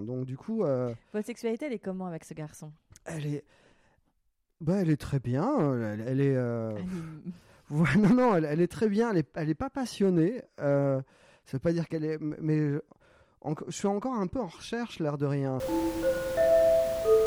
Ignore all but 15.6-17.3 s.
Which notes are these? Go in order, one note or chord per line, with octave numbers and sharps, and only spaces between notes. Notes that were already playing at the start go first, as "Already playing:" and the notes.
Already playing: C5
E4
C5
E5
E5
A4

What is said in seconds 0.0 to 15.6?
Donc, du coup, euh, Votre sexualité, elle est comment avec ce garçon? elle est. Bah, elle est très bien. Elle, elle est. euh, Elle est- Ouais, non, non, elle, elle est très bien. Elle est, elle est pas passionnée. Euh, ça veut pas dire qu'elle est, mais en- je suis encore un peu en recherche, l'air de rien.